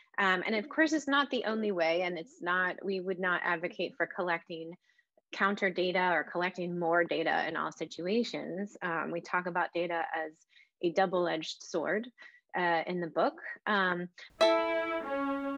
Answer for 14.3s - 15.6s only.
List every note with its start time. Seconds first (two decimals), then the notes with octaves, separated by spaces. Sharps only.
14.41 E4 A4 E5
15.04 C#4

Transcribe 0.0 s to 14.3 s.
Um, and of course, it's not the only way, and it's not, we would not advocate for collecting counter data or collecting more data in all situations. Um, we talk about data as a double edged sword uh, in the book. Um,